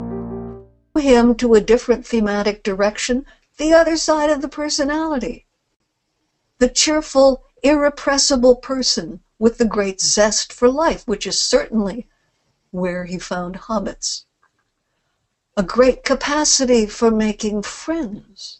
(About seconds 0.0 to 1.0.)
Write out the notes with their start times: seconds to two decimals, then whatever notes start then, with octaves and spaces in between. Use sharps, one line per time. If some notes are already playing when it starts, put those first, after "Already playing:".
Already playing: A#1 A#2 A#3
0.11 G4
0.30 G4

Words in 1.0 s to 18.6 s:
him to a different thematic direction? The other side of the personality. The cheerful, irrepressible person with the great zest for life, which is certainly where he found hobbits. A great capacity for making friends.